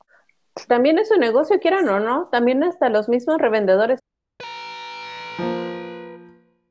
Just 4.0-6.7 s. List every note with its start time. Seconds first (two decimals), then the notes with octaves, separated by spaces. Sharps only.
4.40 B4 A#5
5.38 F3 A#3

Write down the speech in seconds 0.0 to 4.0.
También es un negocio, quieran o no, también hasta los mismos revendedores